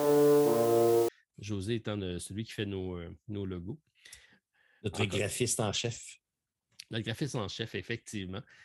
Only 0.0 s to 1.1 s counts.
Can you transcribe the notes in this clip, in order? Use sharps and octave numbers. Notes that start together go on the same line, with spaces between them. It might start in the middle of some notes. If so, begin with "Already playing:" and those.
Already playing: D3
A#2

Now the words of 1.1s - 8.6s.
José étant celui qui fait nos, nos logos. Notre Encore. graphiste en chef. Le graphiste en chef, effectivement.